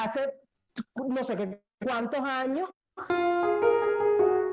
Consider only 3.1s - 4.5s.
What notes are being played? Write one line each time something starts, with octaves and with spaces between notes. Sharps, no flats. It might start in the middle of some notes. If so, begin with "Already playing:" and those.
Already playing: F4
G#4
A#4
G#4
G#4
F#4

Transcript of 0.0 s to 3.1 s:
hace no sé qué cuántos años,